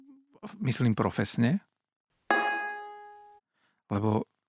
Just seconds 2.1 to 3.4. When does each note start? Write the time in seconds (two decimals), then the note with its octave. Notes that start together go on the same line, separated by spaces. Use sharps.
2.30 G#4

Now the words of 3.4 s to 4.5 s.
lebo